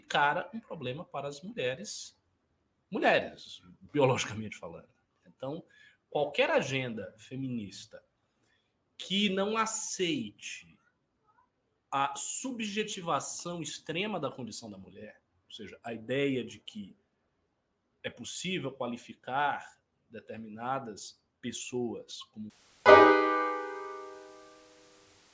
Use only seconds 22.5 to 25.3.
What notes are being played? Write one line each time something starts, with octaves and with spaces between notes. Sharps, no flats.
D#4 G4 G#4 B4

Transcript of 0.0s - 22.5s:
cara um problema para as mulheres, mulheres, biologicamente falando. Então, qualquer agenda feminista que não aceite a subjetivação extrema da condição da mulher, ou seja, a ideia de que é possível qualificar determinadas pessoas como